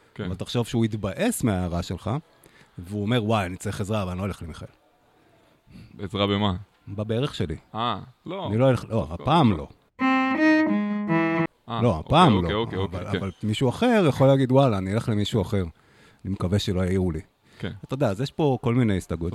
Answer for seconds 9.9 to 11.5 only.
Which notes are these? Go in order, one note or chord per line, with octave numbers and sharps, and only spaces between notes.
C4
D#4
G#3
E3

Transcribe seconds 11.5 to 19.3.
אה, לא, אוקיי, הפעם אוקיי, לא. אוקיי, אבל- כן. אבל מישהו אחר יכול להגיד, וואלה, אני אלך למישהו אחר. אני מקווה שלא יעירו לי. כן. אתה יודע, אז יש פה כל מיני הסתייגויות.